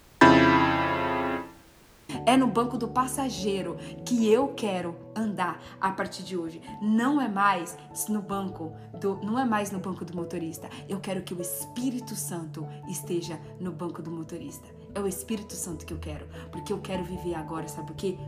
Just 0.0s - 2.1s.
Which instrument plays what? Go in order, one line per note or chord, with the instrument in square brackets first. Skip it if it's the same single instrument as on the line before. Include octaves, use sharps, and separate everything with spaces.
[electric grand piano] F2 C#3 E4 B5 G6 A6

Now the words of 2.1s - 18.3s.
É no banco do passageiro que eu quero andar a partir de hoje. Não é mais no banco do não é mais no banco do motorista. Eu quero que o Espírito Santo esteja no banco do motorista. É o Espírito Santo que eu quero, porque eu quero viver agora, sabe o quê?